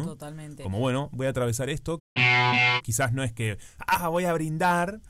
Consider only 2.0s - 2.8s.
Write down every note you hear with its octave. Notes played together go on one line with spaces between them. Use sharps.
B2
B2